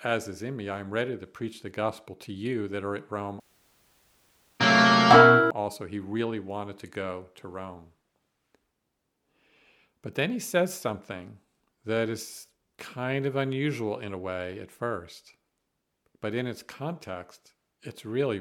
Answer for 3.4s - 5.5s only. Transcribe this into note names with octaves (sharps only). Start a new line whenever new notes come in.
C3 F#3 A3 A#3
B2 C#4 E4 A#4 F#5